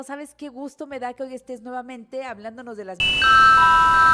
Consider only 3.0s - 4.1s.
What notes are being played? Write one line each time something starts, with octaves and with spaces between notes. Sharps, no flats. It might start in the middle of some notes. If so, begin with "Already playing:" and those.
Already playing: E7 F#7
E6 G6
B5
E6 G6